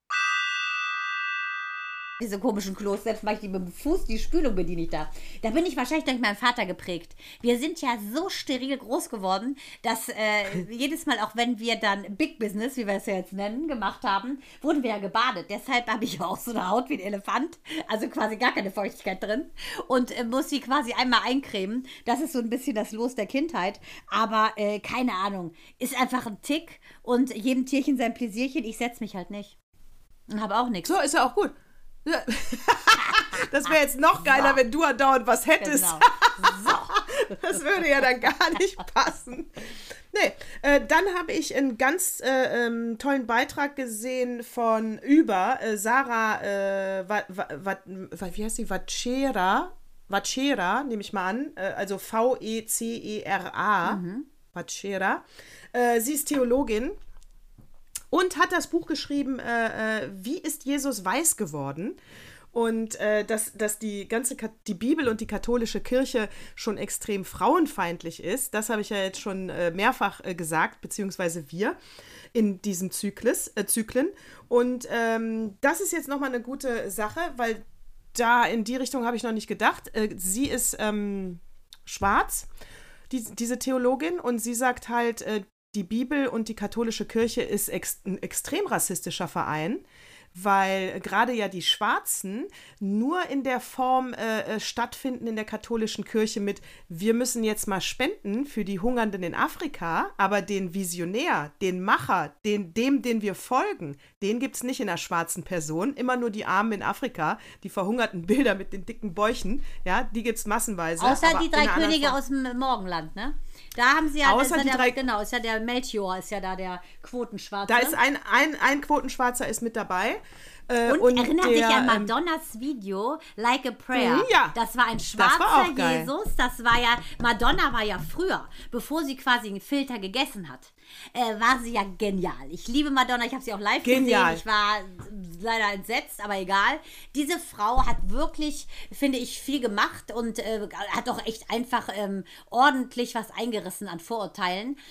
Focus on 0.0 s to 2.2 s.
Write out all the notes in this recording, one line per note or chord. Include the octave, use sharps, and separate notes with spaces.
D6 D#6 F#6 G6 B6 E7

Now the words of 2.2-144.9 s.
diese komischen Klos, selbst mache ich die mit dem Fuß, die Spülung bediene ich da. Da bin ich wahrscheinlich durch meinen Vater geprägt. Wir sind ja so steril groß geworden, dass äh, jedes Mal, auch wenn wir dann Big Business, wie wir es ja jetzt nennen, gemacht haben, wurden wir ja gebadet. Deshalb habe ich auch so eine Haut wie ein Elefant, also quasi gar keine Feuchtigkeit drin und äh, muss sie quasi einmal eincremen. Das ist so ein bisschen das Los der Kindheit, aber äh, keine Ahnung, ist einfach ein Tick und jedem Tierchen sein Pläsierchen. Ich setze mich halt nicht und habe auch nichts. So ist ja auch gut. Das wäre jetzt noch geiler, wenn du andauernd was hättest. Genau. Das würde ja dann gar nicht passen. Nee, äh, dann habe ich einen ganz äh, ähm, tollen Beitrag gesehen von über äh, Sarah, äh, wa, wa, wa, wie heißt die? Vacera. Vacera, nehme ich mal an. Äh, also V-E-C-E-R-A. Batschera. Äh, sie ist Theologin und hat das Buch geschrieben, äh, äh, Wie ist Jesus weiß geworden? Und äh, dass, dass die ganze Kat die Bibel und die katholische Kirche schon extrem frauenfeindlich ist, das habe ich ja jetzt schon äh, mehrfach äh, gesagt, beziehungsweise wir in diesem Zyklus, Zyklen. Und ähm, das ist jetzt nochmal eine gute Sache, weil da in die Richtung habe ich noch nicht gedacht. Sie ist ähm, schwarz, die, diese Theologin, und sie sagt halt, äh, die Bibel und die katholische Kirche ist ex ein extrem rassistischer Verein weil gerade ja die Schwarzen nur in der Form äh, äh, stattfinden in der katholischen Kirche mit, wir müssen jetzt mal spenden für die Hungernden in Afrika, aber den Visionär, den Macher, den, dem, den wir folgen, den gibt es nicht in der schwarzen Person, immer nur die Armen in Afrika, die verhungerten Bilder mit den dicken Bäuchen, ja, die gibt es massenweise. Außer die drei Könige aus dem Morgenland, ne? Da haben sie ja, Außer die der, drei- genau, ist ja der Melchior, ist ja da der Quotenschwarze. Da ist ein, ein, ein Quotenschwarzer ist mit dabei. Äh, und, erinnert dich der, an ähm, Madonnas Video Like a Prayer. Mhm, ja. Das war ein Das schwarzer war auch geil. Jesus. Das war ja, Madonna war ja früher, bevor sie quasi einen Filter gegessen hat, äh, war sie ja genial. Ich liebe Madonna, ich habe sie auch live Genial. gesehen. Ich war leider entsetzt, aber egal. Diese Frau hat wirklich, finde ich, viel gemacht und äh, hat auch echt einfach ähm, ordentlich was eingerissen an Vorurteilen.